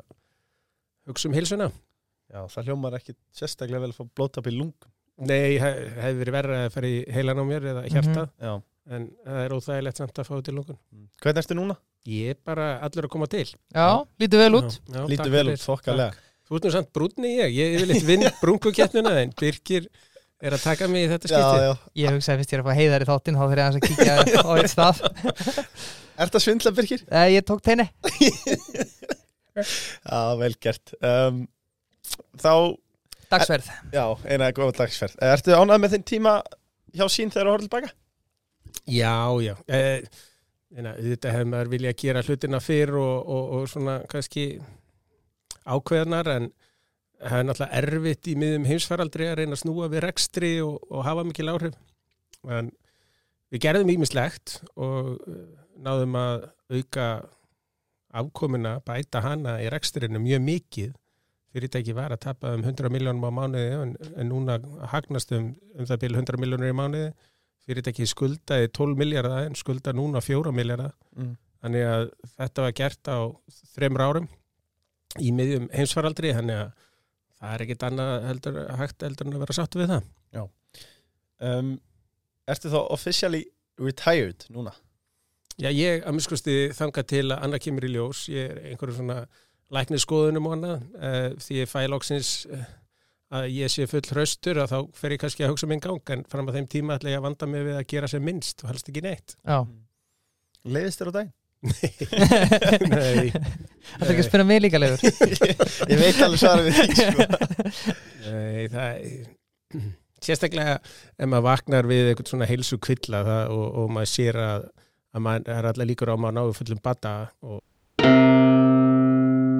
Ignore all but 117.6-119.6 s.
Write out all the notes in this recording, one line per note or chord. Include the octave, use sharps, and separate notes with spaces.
C3 A#4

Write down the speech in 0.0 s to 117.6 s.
að hugsa um hilsuna. Já, það hljómar ekki sérstaklega vel að fá blótap í lung Nei, hef, hefði verið verra að fara í heilan á mér eða hjartað, Já, en það er óþægilegt samt að fá til lungun. hvernig ertu núna? Ég er bara allur að koma til. Já, lítið vel út takk vel út, þokkalega. Þú ert nú samt brúnni ég, ég vel eitt vinn brúnkukeppnina en Birkir er að taka mig í þetta skipti. já, Ég hugsaði fyrst ég er að fá heiðar í þáttinn þá þurfið aðeins að kíkja á eitt stað Ertu að svindla Birkir? Nei, ég tók teini Já, vel gert um, Þá, Dagsverð já, eina góða dagsferð Ertu ánægð með þinn tíma hjá sín þegar þú horfður tilbaka? Já, já. Eh, eina, þetta hefur maður vilja að gera hlutina fyrr og, og, og svona kannski ákveðnar en það er náttúrulega erfitt í miðum heimsfaraldri að reyna að snúa við rekstri og, og hafa mikil áhrif. En við gerðum ímislegt og eh, náðum að auka afkomuna, bæta hana í rekstrinu mjög mikið. Fyrirtæki var að tapa um 100 miljónum á mánuði en, en núna hagnast um, um það byrju 100 miljónur í mánuði fyrirtæki skuldaði 12 miljardar en skulda núna 4 miljardar Mm. þannig að þetta var gert á þremur árum í miðjum heimsfaraldri þannig að það er ekkit annað heldur, hægt heldur en að vera satt við það Um, ertu þá officially retired núna? Já, ég að miskusti þanga til að annað kemur í ljós, ég er einhverju svona læknið skoðunum og annað uh, því ég fæ loksins uh, að ég sé full hraustur að þá fer ég kannski að hugsa minn gang en fram að þeim tíma ætla ég að vanda mig við að gera sem minnst og helst ekki neitt. Já, Leiðist þér á daginn? Nei, Það er ekki að spyrja mig líka legur Ég veit alveg svarið við því sko. nei, það sérstaklega ef maður vaknar við eitthvað svona heilsu kvilla það, og, og maður sér að, að maður er allar líkur á að maður náðu fullum bata og,